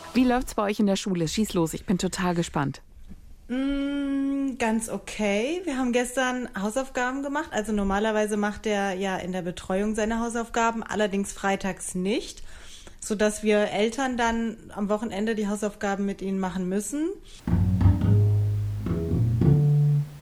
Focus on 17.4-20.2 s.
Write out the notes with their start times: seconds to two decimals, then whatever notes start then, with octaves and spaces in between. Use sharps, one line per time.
17.47 A1 F#2
17.81 G2
18.01 G#1
18.86 E2
19.08 F1 A#1
19.41 D3 A#3